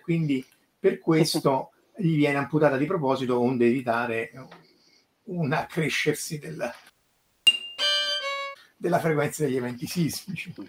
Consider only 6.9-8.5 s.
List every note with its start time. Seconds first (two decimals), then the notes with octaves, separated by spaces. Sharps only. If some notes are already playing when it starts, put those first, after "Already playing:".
7.47 F7
7.78 D5 G6
8.22 C#5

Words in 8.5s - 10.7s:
della frequenza degli eventi sismici.